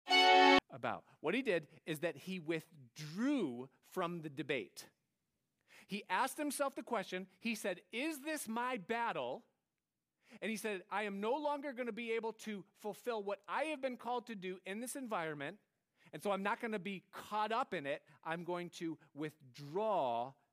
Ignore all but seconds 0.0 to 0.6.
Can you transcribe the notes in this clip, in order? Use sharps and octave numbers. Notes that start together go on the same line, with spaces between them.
C#4 F#4 A4 F#5